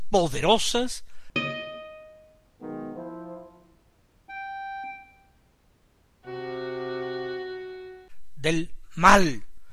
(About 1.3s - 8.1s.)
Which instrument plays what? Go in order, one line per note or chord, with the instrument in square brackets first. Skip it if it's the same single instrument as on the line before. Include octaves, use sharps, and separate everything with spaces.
[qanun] D#5
[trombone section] B1 D#3 G#3 B3
F3 E4 C5
[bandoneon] G5
[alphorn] C3 [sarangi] F#4